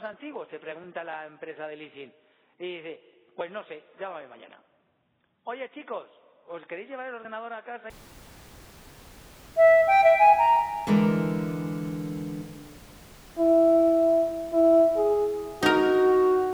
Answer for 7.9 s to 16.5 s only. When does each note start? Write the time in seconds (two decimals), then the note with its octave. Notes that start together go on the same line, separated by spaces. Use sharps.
9.57 E5
9.87 G5
10.04 E5
10.19 G#5
10.38 A#5
10.87 D3 E3 G#3 D4 A#4
13.39 E4
14.53 E4
14.96 G#4
15.63 D#4 F#4 A#4